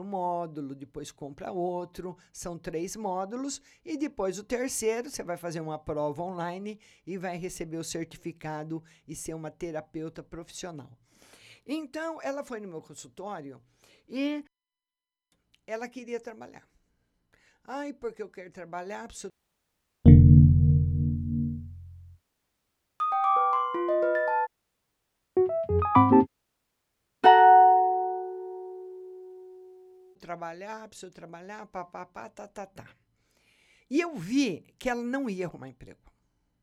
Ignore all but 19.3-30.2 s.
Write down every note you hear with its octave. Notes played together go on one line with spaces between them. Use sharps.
F1 D3 A#3
D#6
G5
D6
B4
C6
F4
D#5
B4
A6
A5
F#4
E5
F2 G#4
G#5 D#6
G#2 C4 F#5 B5 D6
A#3 C4 D#4 G4 A5
F#4 A4 F#5 A#5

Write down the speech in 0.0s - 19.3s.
módulo, depois compra outro, são três módulos, e depois o terceiro, você vai fazer uma prova online e vai receber o certificado e ser uma terapeuta profissional. Então, ela foi no meu consultório e ela queria trabalhar. Ai, porque eu quero trabalhar, preciso